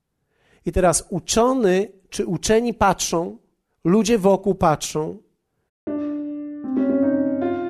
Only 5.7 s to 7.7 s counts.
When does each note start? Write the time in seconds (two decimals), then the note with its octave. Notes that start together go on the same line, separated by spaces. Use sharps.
5.87 D4
6.64 C4
6.77 C#4
6.90 C#4
7.03 D#4
7.42 F4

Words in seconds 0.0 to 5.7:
I teraz uczony czy uczeni patrzą, ludzie wokół patrzą.